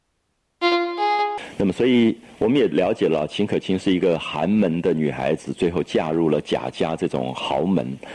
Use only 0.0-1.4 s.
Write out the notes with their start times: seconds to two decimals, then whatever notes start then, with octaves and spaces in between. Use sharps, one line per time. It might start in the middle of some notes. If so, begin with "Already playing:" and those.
0.62 F4
0.98 G#4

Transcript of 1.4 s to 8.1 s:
那么所以我们也了解了秦可卿是一个寒门的女孩子，最后嫁入了贾家这种豪门，